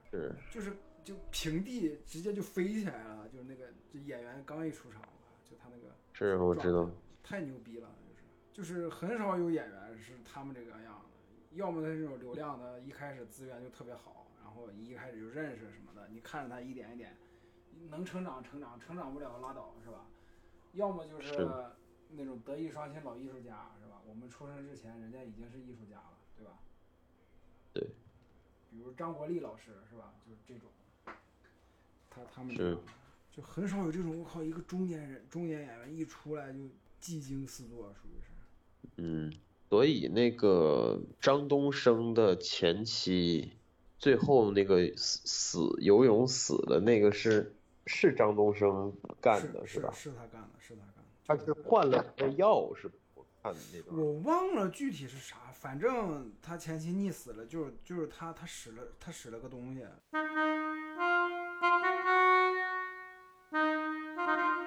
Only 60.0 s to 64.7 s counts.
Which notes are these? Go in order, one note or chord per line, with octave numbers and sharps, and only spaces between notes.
D#4
D#4
F4
F4
F#4
F#4
D#4
F4
D#4
F4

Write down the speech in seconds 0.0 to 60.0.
是，就是就平地直接就飞起来了，就是那个这演员刚一出场，就他那个是我知道，太牛逼了，就是就是很少有演员是他们这个样的，要么他这种流量的，一开始资源就特别好，然后一开始就认识什么的，你看着他一点一点能成长成长，成长不了拉倒是吧？要么就是是那种德艺双馨老艺术家是吧？我们出生之前人家已经是艺术家了，对吧？对，比如张国立老师是吧？就是这种，他他们是就很少有这种我靠一个中年人中年演员一出来就技惊四座，属于是。嗯，所以那个张东升的前妻，最后那个死死游泳死的那个是是张东升干的是吧？是他干的，是他干的。他是换了个药，是我看的那个。我忘了具体是啥，反正他前妻溺死了，就是就是他他使了他使了个东西，